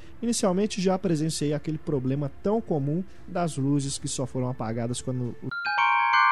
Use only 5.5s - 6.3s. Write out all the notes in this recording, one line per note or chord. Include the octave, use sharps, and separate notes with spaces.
F6
G#5 G6 D#7
A#5 C6 C#6 C#7 D7
G#6
C6 D6 F#6 G6 C7 C#7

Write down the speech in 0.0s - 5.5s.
Inicialmente já presenciei aquele problema tão comum das luzes que só foram apagadas quando o